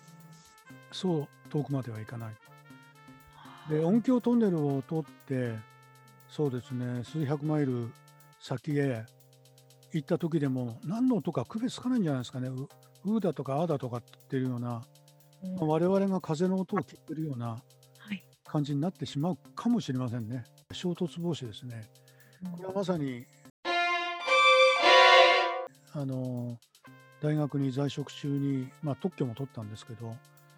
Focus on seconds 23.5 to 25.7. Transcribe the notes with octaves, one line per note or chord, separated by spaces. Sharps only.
F4
C5 D6
F4 F#4 B4 C5 D5 F5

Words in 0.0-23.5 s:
そう遠くまではいかない。で音響トンネルを通ってそうですね数百マイル先へ行った時でも何の音か区別つかないんじゃないですかねうだとかあーだとかっていうような、まあ我々が風の音を聞いてるようなはい。感じになってしまうかもしれませんね。衝突防止ですね。これはまさに